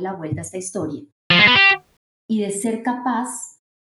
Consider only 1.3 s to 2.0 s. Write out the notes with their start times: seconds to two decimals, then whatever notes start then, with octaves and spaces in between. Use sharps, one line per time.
1.31 F3
1.39 G#3
1.47 B3
1.56 G4